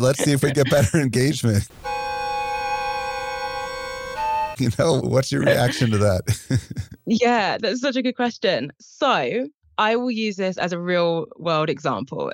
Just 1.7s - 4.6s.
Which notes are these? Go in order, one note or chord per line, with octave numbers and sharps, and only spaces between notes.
B4 C5 G#5 C#6
D#5 A5